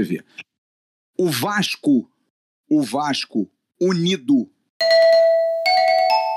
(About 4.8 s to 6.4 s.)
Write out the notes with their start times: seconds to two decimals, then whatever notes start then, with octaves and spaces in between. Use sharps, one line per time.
4.81 E5
4.91 E5
5.02 E5
5.13 E5
5.66 F#5
5.77 E5
5.88 F#5
5.99 F#5
6.10 A5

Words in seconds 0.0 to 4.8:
ver. O Vasco, o Vasco unido,